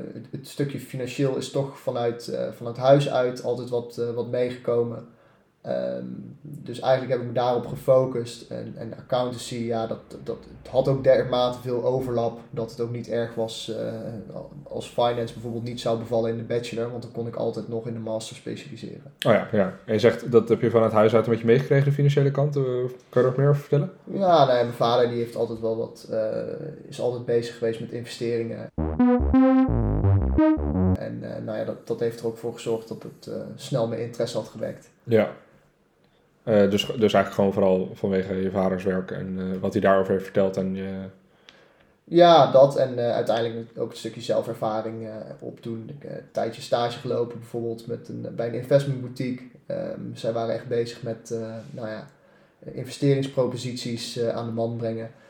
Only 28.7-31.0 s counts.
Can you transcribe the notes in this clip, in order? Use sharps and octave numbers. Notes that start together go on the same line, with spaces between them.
D#2
B3
C#2
C4
A#1
G#1
G2
C2
D#4
D2
F#2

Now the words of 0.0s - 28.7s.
Het, stukje financieel is toch vanuit, vanuit huis uit altijd wat, wat meegekomen. Um, dus eigenlijk heb ik me daarop gefocust. En, en accountancy, ja, dat, dat, het had ook dermate veel overlap dat het ook niet erg was uh, als finance bijvoorbeeld niet zou bevallen in de bachelor, want dan kon ik altijd nog in de master specialiseren. Oh ja, ja. En je zegt dat heb je vanuit huis uit een beetje meegekregen, de financiële kant. Uh, kan je er nog meer over vertellen? Ja, nou mijn vader die heeft altijd wel wat, uh, is altijd bezig geweest met investeringen.